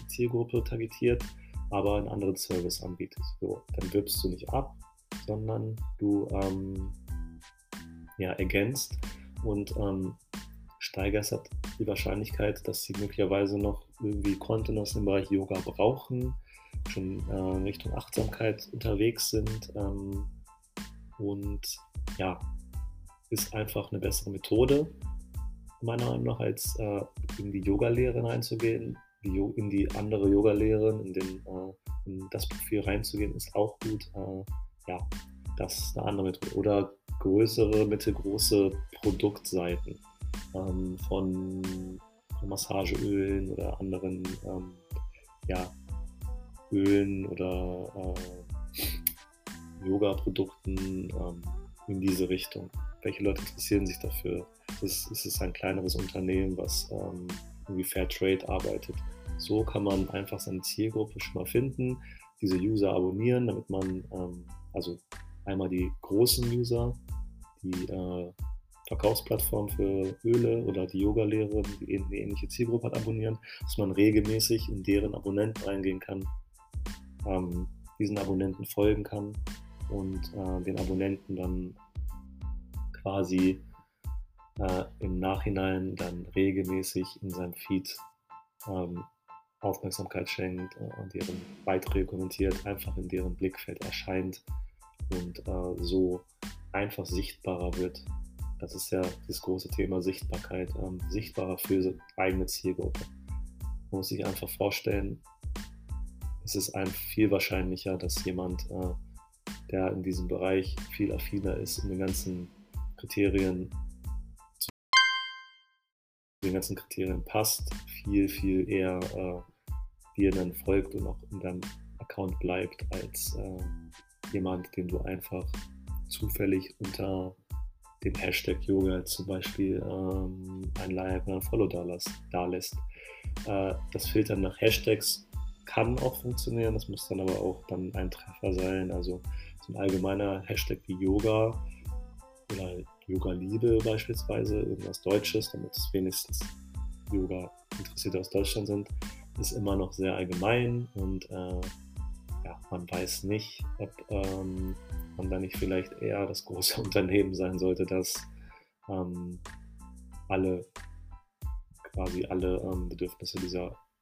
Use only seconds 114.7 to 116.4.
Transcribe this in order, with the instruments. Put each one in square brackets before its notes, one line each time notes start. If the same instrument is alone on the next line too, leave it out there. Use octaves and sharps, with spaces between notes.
[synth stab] C6 G6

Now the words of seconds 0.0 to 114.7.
Zielgruppe targetiert, aber einen anderen Service anbietet. So, dann wirbst du nicht ab, sondern du ähm, ja, ergänzt und ähm, steigerst halt die Wahrscheinlichkeit, dass sie möglicherweise noch irgendwie Content aus dem Bereich Yoga brauchen, schon äh, Richtung Achtsamkeit unterwegs sind ähm, und ja, ist einfach eine bessere Methode, meiner Meinung nach, als äh, in die Yoga-Lehre reinzugehen, die, in die andere Yoga-Lehrerin, in, äh, in das Profil reinzugehen, ist auch gut. Äh, ja, das ist eine andere Methode. Oder größere, mittelgroße Produktseiten ähm, von Massageölen oder anderen ähm, ja, Ölen oder äh, Yoga-Produkten ähm, in diese Richtung. Welche Leute interessieren sich dafür? Es ist, ist ein kleineres Unternehmen, was ähm, irgendwie Fair Trade arbeitet. So kann man einfach seine Zielgruppe schon mal finden, diese User abonnieren, damit man ähm, also einmal die großen User, die äh, Verkaufsplattform für Öle oder die Yoga-Lehre, die eine ähnliche Zielgruppe hat, abonnieren, dass man regelmäßig in deren Abonnenten reingehen kann, ähm, diesen Abonnenten folgen kann und äh, den Abonnenten dann quasi äh, im Nachhinein dann regelmäßig in seinem Feed ähm, Aufmerksamkeit schenkt äh, und deren Beiträge kommentiert, einfach in deren Blickfeld erscheint und äh, so einfach sichtbarer wird. Das ist ja das große Thema Sichtbarkeit, ähm, sichtbarer für seine eigene Zielgruppe. Man muss sich einfach vorstellen, es ist einfach viel wahrscheinlicher, dass jemand, äh, der in diesem Bereich viel affiner ist, in den ganzen Kriterien, zu